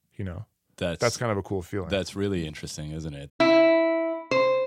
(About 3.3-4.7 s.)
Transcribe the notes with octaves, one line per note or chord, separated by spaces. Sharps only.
E4
C5